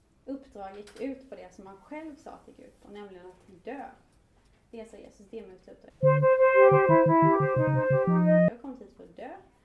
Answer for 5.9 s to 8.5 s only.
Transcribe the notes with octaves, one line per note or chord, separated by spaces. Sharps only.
D3 C5
C5
C5
G4
D3 C5
D#3 E4
D#3 E4
D#3 G4
D3 C5
C3 D#4
C#3
C3 C5
C#3 G4
F3 D#4
D#5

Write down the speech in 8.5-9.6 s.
Jag har kommit hit för att dö.